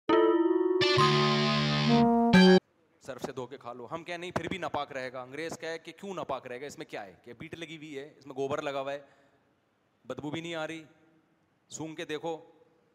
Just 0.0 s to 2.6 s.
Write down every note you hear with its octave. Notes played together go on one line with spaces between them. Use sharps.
E4 F4 A4
F#4
D5 A5
D2 C6 D#6
A#3
F#3 G5 A5 G6 G#6